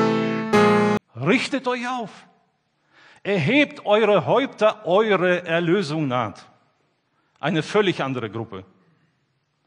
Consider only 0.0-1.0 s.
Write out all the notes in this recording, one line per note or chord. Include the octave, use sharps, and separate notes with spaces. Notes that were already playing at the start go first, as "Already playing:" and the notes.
Already playing: C3 E3 A3 A4
A#2 F3 G#3 G#4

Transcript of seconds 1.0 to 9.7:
richtet euch auf. Erhebt eure Häupter, eure Erlösung naht. Eine völlig andere Gruppe.